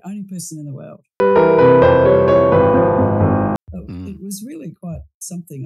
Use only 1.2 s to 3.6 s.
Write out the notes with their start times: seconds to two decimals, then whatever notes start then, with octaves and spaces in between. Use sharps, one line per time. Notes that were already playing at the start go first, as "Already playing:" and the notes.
Already playing: G3 B4
1.36 E3 A#4
1.59 C3 B4
1.82 F2 C5
2.05 G3 C#5
2.28 E3 C#5
2.52 G#1 B4
2.74 F3
2.98 G#2
3.20 G#1